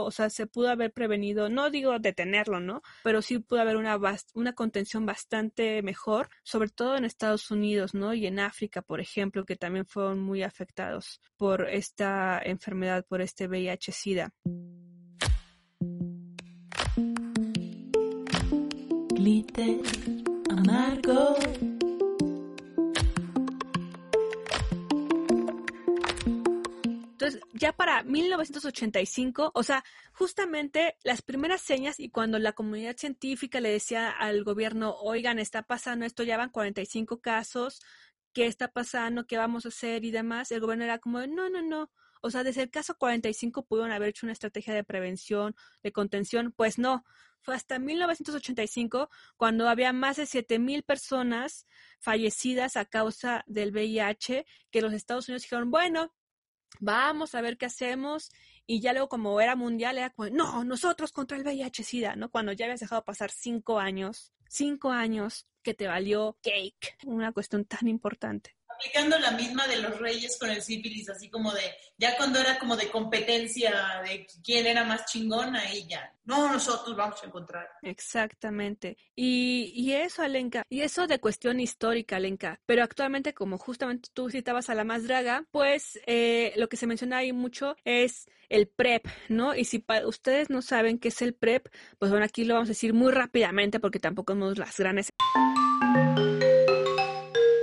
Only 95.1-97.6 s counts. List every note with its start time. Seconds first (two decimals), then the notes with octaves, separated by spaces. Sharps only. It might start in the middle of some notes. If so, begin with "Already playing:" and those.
95.20 C6
95.35 C4
95.56 D6
95.82 B3
95.95 D#3
96.17 G#4
96.41 C5
96.68 G4
96.86 C#6
96.98 G5
97.35 A#4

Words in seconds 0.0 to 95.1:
o sea, se pudo haber prevenido, no digo detenerlo, ¿no? Pero sí pudo haber una una contención bastante mejor, sobre todo en Estados Unidos, ¿no? Y en África, por ejemplo, que también fueron muy afectados afectados por esta enfermedad, por este VIH-Sida. Glitter amargo. Entonces, ya para 1985, o sea, justamente las primeras señas y cuando la comunidad científica le decía al gobierno, oigan, está pasando esto, ya van 45 casos, qué está pasando, qué vamos a hacer y demás, el gobierno era como, no, no, no. O sea, desde el caso 45 pudieron haber hecho una estrategia de prevención, de contención, pues no. Fue hasta 1985 cuando había más de 7.000 personas fallecidas a causa del VIH que los Estados Unidos dijeron, bueno, vamos a ver qué hacemos. Y ya luego como era mundial, era como, no, nosotros contra el VIH-Sida, ¿no? Cuando ya habías dejado pasar cinco años, cinco años que te valió cake, una cuestión tan importante. Aplicando la misma de los reyes con el sífilis, así como de, ya cuando era como de competencia de quién era más chingón, ahí ya, no, nosotros vamos a encontrar. Exactamente. Y, y eso, Alenka, y eso de cuestión histórica, Alenka, pero actualmente, como justamente tú citabas a la más draga, pues eh, lo que se menciona ahí mucho es el PrEP, ¿no? Y si ustedes no saben qué es el PrEP, pues bueno, aquí lo vamos a decir muy rápidamente porque tampoco somos las grandes